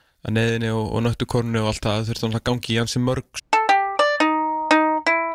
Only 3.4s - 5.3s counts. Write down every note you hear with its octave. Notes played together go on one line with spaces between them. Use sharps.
A4
G4
D5
D#4
D#4
E4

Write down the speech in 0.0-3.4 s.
að neðinni og, og nöttukornu og allt það þurfti náttúrulega að gangi í hansi mörg